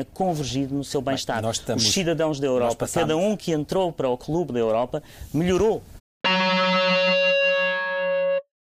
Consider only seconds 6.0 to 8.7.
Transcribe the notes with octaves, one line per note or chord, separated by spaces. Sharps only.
C#5 A#5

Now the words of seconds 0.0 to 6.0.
convergido no seu bem-estar. Os cidadãos da Europa, passamos... cada um que entrou para o clube da Europa, melhorou